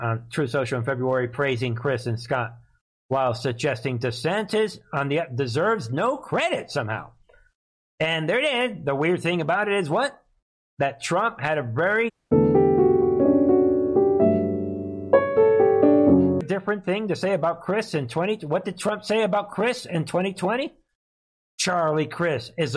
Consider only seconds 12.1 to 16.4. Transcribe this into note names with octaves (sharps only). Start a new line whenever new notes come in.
E2 D3 A3 A4
G4
F#4
F#4
C#4
D4
F#4
G4
G2 F#3 A3 E5
C#5
A4
G4
D4
F#2 C#3 F#3 C#4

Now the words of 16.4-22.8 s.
different thing to say about Crist in 20. What did Trump say about Crist in 2020? Charlie Crist is